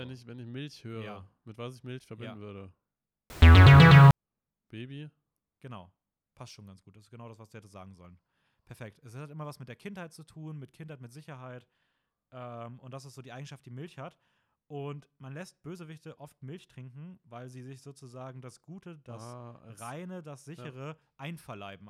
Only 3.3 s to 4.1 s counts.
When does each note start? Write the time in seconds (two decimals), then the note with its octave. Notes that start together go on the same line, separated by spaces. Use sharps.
3.42 E2
3.55 F#2
3.66 C#3
3.80 E3
3.91 C#3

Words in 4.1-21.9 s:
Baby? Genau. Passt schon ganz gut. Das ist genau das, was du hättest sagen sollen. Perfekt. Es hat immer was mit der Kindheit zu tun, mit Kindheit, mit Sicherheit. Ähm, und das ist so die Eigenschaft, die Milch hat. Und man lässt Bösewichte oft Milch trinken, weil sie sich sozusagen das Gute, das Ah, als- Reine, das Sichere einverleiben.